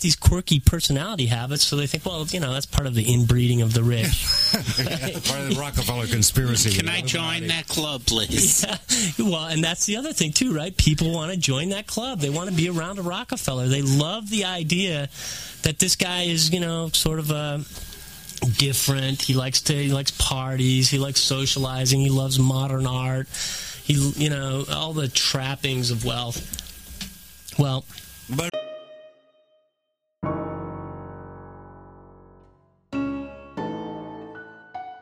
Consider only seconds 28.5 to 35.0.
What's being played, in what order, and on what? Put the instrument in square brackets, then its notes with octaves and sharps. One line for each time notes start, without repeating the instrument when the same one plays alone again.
[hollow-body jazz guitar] D#5
[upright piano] F#1 E3 D#4 A#4 C#6
[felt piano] C#2 E7 [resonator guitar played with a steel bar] C#4
[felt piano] A1 D#4 B4 [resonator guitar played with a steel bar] A4
[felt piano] F#6
F#5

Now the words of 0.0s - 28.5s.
these quirky personality habits, so they think, well, you know, that's part of the inbreeding of the rich. Part of the Rockefeller conspiracy. Can I join that club, please? Yeah. Well, and that's the other thing too, right? People want to join that club. They want to be around a Rockefeller. They love the idea that this guy is, you know, sort of a different. He likes to he likes parties. He likes socializing. He loves modern art. He, you know, all the trappings of wealth. Well, But